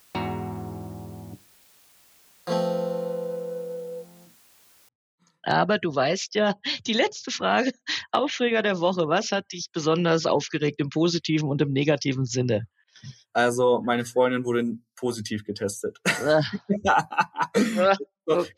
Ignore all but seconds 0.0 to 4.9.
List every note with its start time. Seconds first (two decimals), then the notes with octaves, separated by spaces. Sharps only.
0.15 E2 G#2 F#4 A#5
2.47 F3 A3 C4 B4